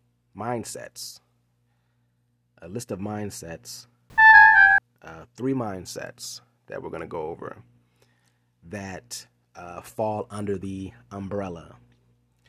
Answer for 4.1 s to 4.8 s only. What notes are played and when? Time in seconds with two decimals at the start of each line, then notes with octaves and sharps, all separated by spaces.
4.18 A5
4.34 G#5
4.55 G5